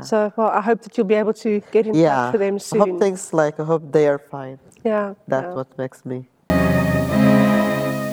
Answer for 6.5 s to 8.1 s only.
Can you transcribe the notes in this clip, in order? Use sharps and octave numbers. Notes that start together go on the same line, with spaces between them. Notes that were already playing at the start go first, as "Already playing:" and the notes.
Already playing: E2 C3 F#3 C#4 D#5
C#3 G#3 C4 E4 D#5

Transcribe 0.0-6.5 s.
So, well, I hope that you'll be able to get in yeah. touch with them soon. I hope things like I hope they are fine. yeah. That's yeah. what makes me